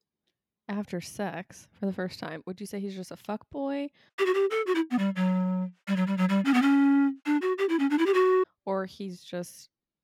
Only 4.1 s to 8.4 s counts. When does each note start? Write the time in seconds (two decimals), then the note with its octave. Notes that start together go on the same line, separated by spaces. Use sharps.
4.19 G4
4.26 F#4
4.34 G4
4.50 A4
4.67 F#4
4.75 E4
4.91 B3
4.98 G3
5.16 F#3
5.88 G3
5.96 F#3
6.07 G3
6.17 F#3
6.29 G3
6.45 C#4
6.54 B3
6.62 C#4
7.26 D4
7.42 F#4
7.58 G4
7.69 E4
7.79 C#4
7.90 D4
7.98 E4
8.06 G4
8.14 F#4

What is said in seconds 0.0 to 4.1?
after sex for the first time, would you say he's just a fuck boy